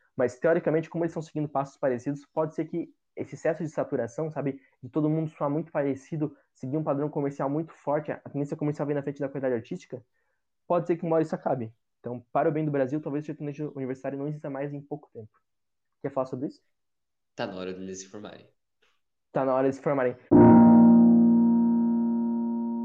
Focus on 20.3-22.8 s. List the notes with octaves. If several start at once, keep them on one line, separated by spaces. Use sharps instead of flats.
A#2 F3 C4 D#4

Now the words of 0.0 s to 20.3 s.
Mas teoricamente, como eles estão seguindo passos parecidos, pode ser que esse excesso de saturação, sabe, de todo mundo soar muito parecido, seguir um padrão comercial muito forte, a tendência comercial vem na frente da qualidade artística, pode ser que uma hora isso acabe. Então, para o bem do Brasil, talvez o sertanejo universitário não exista mais em pouco tempo. Quer falar sobre isso? Tá na hora de eles se formarem. Tá na hora de se formarem.